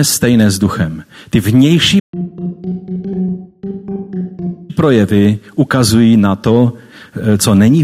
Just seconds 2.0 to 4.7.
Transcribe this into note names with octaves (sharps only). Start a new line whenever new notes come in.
F3
F3
F#3
F#3
G3
F#3
G3
G3
F#3
F3